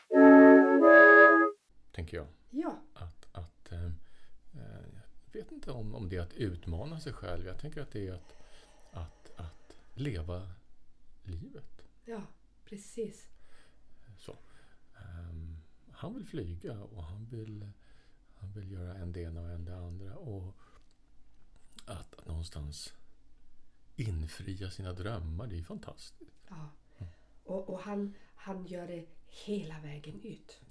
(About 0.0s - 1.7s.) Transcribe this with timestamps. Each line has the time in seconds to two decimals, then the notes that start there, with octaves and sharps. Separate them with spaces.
0.11 C#4 F#4 A4 C#5 D#5
0.78 E4 G#4 C#5 D5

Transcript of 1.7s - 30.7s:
tänker jag. Ja. Att, att um, jag vet inte om, om det är att utmana sig själv. Jag tänker att det är att, att, att leva livet. Ja, precis. Så. Um, han vill flyga och han vill, han vill göra en det ena och en det andra. Och att, att någonstans infria sina drömmar, det är fantastiskt. Ja. Och, och, han, han gör det hela vägen ut.